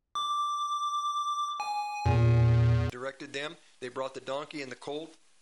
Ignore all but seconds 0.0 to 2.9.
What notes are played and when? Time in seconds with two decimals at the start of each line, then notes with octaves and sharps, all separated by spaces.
0.15 D6
1.60 G#5
2.05 E2 A#2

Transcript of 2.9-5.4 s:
directed them. They brought the donkey and the colt,